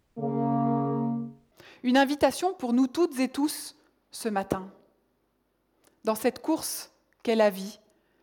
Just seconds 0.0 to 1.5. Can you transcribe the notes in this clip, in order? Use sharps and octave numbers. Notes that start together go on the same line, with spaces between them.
C#3 A#3